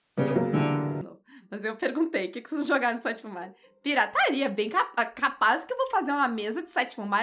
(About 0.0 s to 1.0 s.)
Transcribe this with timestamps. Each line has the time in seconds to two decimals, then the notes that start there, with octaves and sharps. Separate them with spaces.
0.17 C#3 G3 B3
0.30 B3
0.35 F#3 A#3
0.53 D3 E3 G3